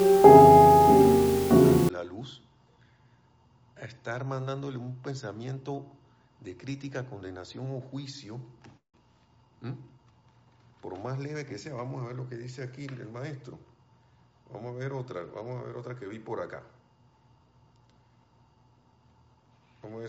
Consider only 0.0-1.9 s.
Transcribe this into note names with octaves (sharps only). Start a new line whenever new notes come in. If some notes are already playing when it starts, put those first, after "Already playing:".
Already playing: F#3 G4
F2 C#3 E3 G#4
F2 C#3 F#3 A#3 G4
E2 C#3 F3 F#4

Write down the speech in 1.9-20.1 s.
la luz, a estar mandándole un pensamiento de crítica, condenación o juicio? ¿Mm? Por más leve que sea, vamos a ver lo que dice aquí el maestro. Vamos a ver otra, vamos a ver otra que vi por acá. Vamos a ver